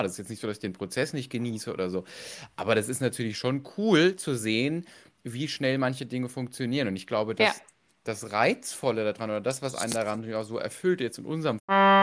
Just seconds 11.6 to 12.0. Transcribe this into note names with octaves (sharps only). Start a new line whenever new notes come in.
G3